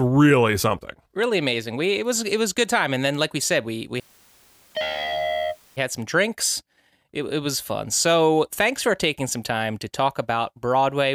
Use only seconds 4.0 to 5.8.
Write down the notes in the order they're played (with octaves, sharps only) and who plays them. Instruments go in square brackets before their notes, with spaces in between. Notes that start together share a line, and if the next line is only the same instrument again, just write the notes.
[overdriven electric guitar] D#5 F5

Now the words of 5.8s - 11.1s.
had some drinks. It, it was fun. So thanks for taking some time to talk about Broadway